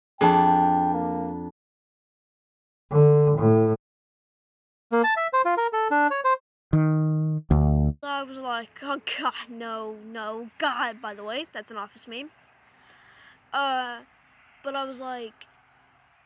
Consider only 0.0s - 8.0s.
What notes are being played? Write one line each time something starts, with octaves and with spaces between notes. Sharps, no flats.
F2 D4 G#4 G5 A5
A#3
D3
A2
A#3
A5
E5
C5
F4
A#4
A4
D4
C#5
C5
D#3
D2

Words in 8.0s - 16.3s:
I was like, oh god, no, no, god, by the way, that's an office meme. Uh, but I was like,